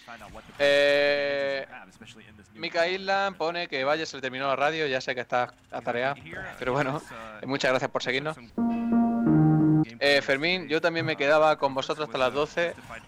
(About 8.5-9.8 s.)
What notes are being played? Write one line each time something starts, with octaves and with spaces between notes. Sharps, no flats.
A#3
A#3
D#3
D#3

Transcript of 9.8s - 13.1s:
Eh, Fermín, yo también me quedaba con vosotros hasta las 12,